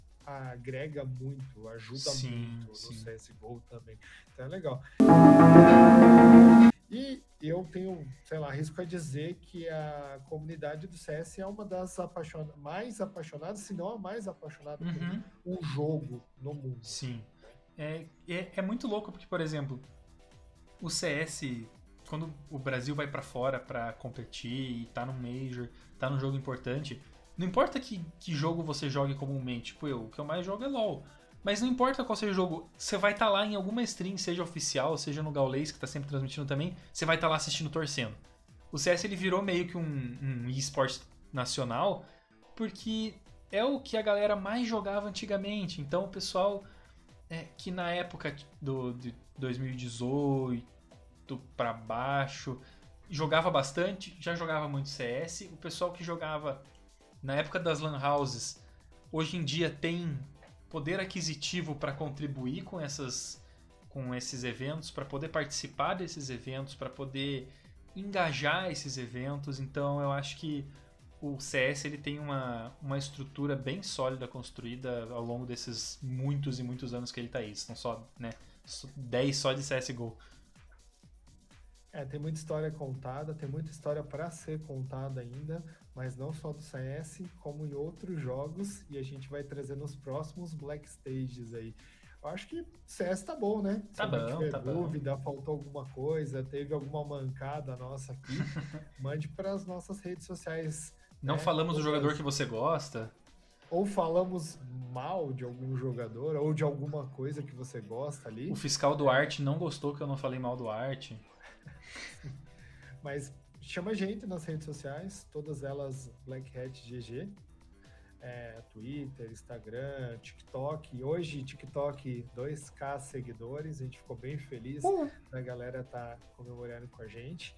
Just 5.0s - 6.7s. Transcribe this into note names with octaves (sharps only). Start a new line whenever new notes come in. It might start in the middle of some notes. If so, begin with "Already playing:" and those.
Already playing: C3 A3 D4
E3
D4
E3
F3
A#3
A#3
A#3
A#3
A#3
A#3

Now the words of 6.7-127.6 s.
E eu tenho, sei lá, risco a dizer que a comunidade do CS é uma das mais apaixonadas, se não a mais apaixonada uhum. por um jogo no mundo. Sim. É, é, é muito louco porque, por exemplo, o CS quando o Brasil vai para fora para competir e tá no Major, tá num jogo importante, não importa que, que jogo você jogue comumente, tipo eu, o que eu mais jogo é LoL. Mas não importa qual seja o jogo, você vai estar tá lá em alguma stream, seja oficial, seja no Gaules, que está sempre transmitindo também, você vai estar tá lá assistindo torcendo. O CS ele virou meio que um, um esporte nacional, porque é o que a galera mais jogava antigamente. Então o pessoal é, que na época do, de 2018 para baixo jogava bastante, já jogava muito CS. O pessoal que jogava na época das lan houses, hoje em dia tem poder aquisitivo para contribuir com essas com esses eventos, para poder participar desses eventos, para poder engajar esses eventos. Então eu acho que o CS ele tem uma, uma estrutura bem sólida construída ao longo desses muitos e muitos anos que ele está aí. São só né, 10 só de CSGO. É, tem muita história contada, tem muita história para ser contada ainda, mas não só do CS, como em outros jogos, e a gente vai trazer nos próximos Black Stages aí. Eu acho que CS tá bom, né? Tá Se bom, tiver tá dúvida, bom. faltou alguma coisa, teve alguma mancada nossa aqui, mande para as nossas redes sociais. Não né? falamos do jogador que você gosta. Ou falamos mal de algum jogador, ou de alguma coisa que você gosta ali. O fiscal do Arte não gostou que eu não falei mal do Arte. Mas chama a gente nas redes sociais, todas elas Black Hat GG. É, Twitter, Instagram, TikTok. Hoje, TikTok, 2K seguidores. A gente ficou bem feliz uhum. da galera tá comemorando com a gente.